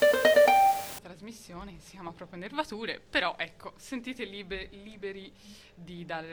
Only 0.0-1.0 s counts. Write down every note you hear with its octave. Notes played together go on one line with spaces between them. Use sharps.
D5
C5
D#5
D5
G5